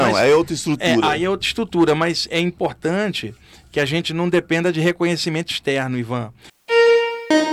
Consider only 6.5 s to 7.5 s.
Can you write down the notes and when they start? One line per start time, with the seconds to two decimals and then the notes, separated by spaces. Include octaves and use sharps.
6.69 A#4
7.30 D#4